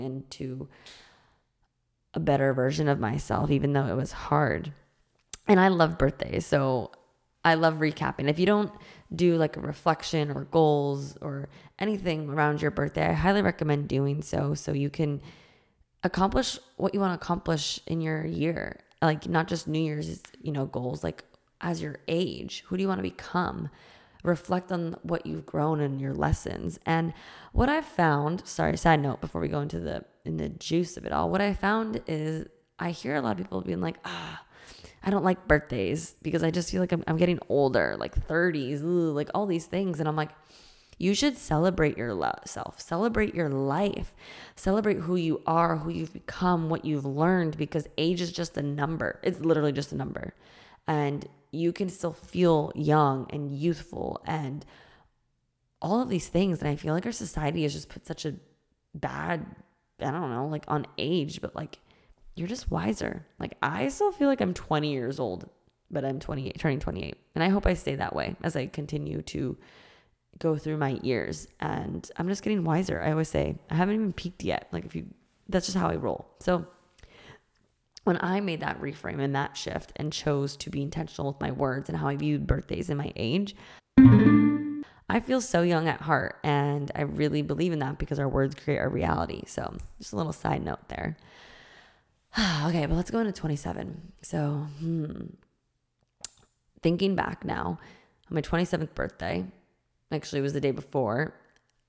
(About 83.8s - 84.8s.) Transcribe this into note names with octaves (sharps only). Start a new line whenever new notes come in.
C4
A#2
G#3
A3
D4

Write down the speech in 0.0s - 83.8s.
into a better version of myself, even though it was hard. And I love birthdays. So I love recapping. If you don't do like a reflection or goals or anything around your birthday, I highly recommend doing so so you can accomplish what you want to accomplish in your year. Like not just New Year's, you know, goals, like as your age, who do you want to become? Reflect on what you've grown and your lessons. And what I've found, sorry, side note before we go into the in the juice of it all, what I found is I hear a lot of people being like, ah, I don't like birthdays because I just feel like I'm, I'm getting older, like 30s, ugh, like all these things. And I'm like, you should celebrate yourself, celebrate your life, celebrate who you are, who you've become, what you've learned, because age is just a number. It's literally just a number. And you can still feel young and youthful and all of these things. And I feel like our society has just put such a bad, I don't know, like on age, but like, you're just wiser. Like I still feel like I'm 20 years old, but I'm 28, turning 28. And I hope I stay that way as I continue to go through my years. And I'm just getting wiser. I always say, I haven't even peaked yet. Like if you, that's just how I roll. So when I made that reframe and that shift and chose to be intentional with my words and how I viewed birthdays and my age,